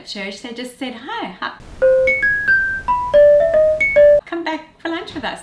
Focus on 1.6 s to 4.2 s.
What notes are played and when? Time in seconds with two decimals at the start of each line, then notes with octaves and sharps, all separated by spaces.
1.82 C5
2.07 C#7
2.23 G#6
2.48 G6
2.88 B5
3.14 D5
3.40 E5
3.54 D#5
3.81 C#7
3.96 D5